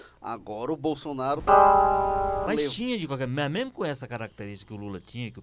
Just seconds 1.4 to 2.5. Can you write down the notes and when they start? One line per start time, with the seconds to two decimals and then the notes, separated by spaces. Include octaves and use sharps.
1.47 G3 G#3 E6